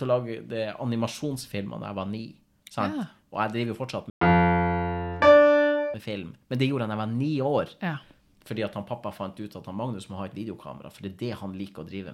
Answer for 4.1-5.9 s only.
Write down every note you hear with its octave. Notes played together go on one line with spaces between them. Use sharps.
F2
D4 D5